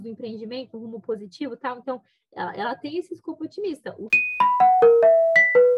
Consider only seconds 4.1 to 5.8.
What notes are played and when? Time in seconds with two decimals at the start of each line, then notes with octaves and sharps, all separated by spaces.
4.13 D#7
4.40 B5
4.60 F#5
4.82 A#4
5.03 E5
5.36 B6
5.55 B4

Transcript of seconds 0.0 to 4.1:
do empreendimento, um rumo positivo tal. Então, ela, ela tem esse escopo otimista. O